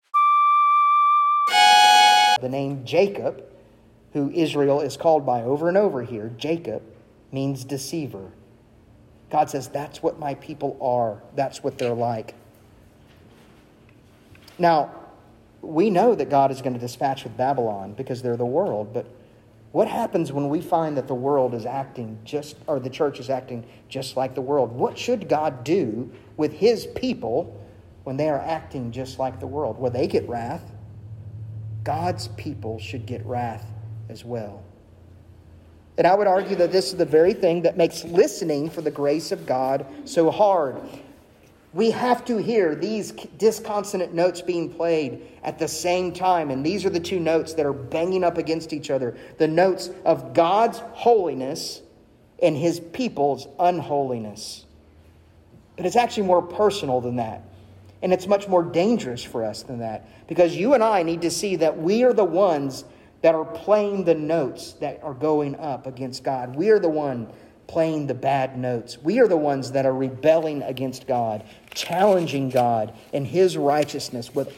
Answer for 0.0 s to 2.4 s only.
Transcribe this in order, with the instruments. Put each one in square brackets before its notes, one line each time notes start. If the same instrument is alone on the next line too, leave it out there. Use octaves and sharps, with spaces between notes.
[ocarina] D6
[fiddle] F#5 G#5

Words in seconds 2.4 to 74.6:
The name Jacob, who Israel is called by over and over here, Jacob, means deceiver. God says, That's what my people are, that's what they're like. Now, we know that God is going to dispatch with Babylon because they're the world, but what happens when we find that the world is acting just, or the church is acting just like the world? What should God do with his people when they are acting just like the world? Well, they get wrath. God's people should get wrath as well. And I would argue that this is the very thing that makes listening for the grace of God so hard. We have to hear these disconsonant notes being played at the same time. And these are the two notes that are banging up against each other the notes of God's holiness and his people's unholiness. But it's actually more personal than that. And it's much more dangerous for us than that. Because you and I need to see that we are the ones that are playing the notes that are going up against God. We are the one playing the bad notes. We are the ones that are rebelling against God, challenging God and His righteousness with